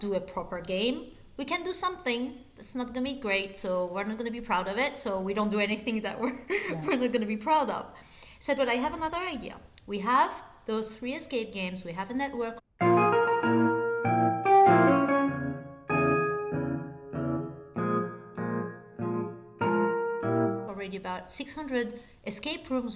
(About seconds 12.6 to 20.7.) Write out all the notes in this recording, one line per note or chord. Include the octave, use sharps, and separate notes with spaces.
A#2 F3 A#3 F4 F5
G#4 G#5
A#4 A#5
A#4 A#5
A#2 F3 A#3 E4 A#4 A#5
A#2 F3 E4 G5
G4 G5
A#2 F3 A#3 E4 F4 F5
C#4 C#5
C#4 C#5
E2 C#3
E2 C#3 E3 G#4 G#5
E2 C#3 E3
E2 C#3 E3
A#2 F3 G#3
A#2 F3 G#3
A#2 F3 G#3
A#2 F3 G#3 A#4 A#5
A#2 G3 A#3 E4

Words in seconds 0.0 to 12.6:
do a proper game. We can do something. It's not going to be great, so we're not going to be proud of it. So we don't do anything that we're yeah. we're not going to be proud of. Said, but I have another idea. We have those three escape games. We have a network